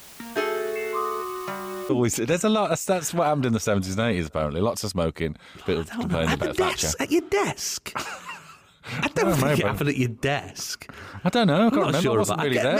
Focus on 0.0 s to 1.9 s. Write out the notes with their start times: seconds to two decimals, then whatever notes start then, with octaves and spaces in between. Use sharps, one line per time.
0.20 A#3
0.36 A3 F#4 G#4 A4 G6
0.75 C7 C#7 E7
0.93 C6 D6 D#6
1.47 G3